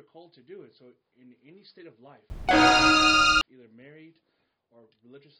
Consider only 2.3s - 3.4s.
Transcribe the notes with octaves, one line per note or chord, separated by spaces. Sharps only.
D#4 C#5 F#5 D#6 F6